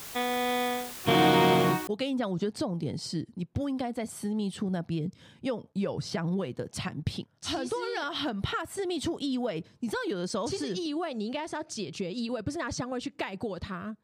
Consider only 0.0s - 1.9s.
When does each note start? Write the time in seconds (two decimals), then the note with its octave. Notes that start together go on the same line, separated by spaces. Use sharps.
0.15 B3
1.07 C#3 F3 F#3 A#3 D#4 F#4